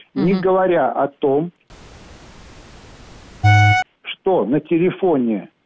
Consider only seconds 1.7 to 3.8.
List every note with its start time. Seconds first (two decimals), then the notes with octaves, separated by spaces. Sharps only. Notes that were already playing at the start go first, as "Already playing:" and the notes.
3.43 G#2 F#5